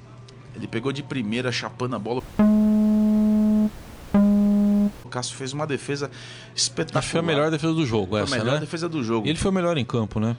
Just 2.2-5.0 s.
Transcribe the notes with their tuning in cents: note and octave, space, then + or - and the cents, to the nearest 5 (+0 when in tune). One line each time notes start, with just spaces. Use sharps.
G#3 +45
G#3 -25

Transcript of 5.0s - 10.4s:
O Cássio fez uma defesa espetacular. Acho que foi a melhor defesa do jogo, foi essa, a melhor né? defesa do jogo. Ele foi o melhor em campo, né?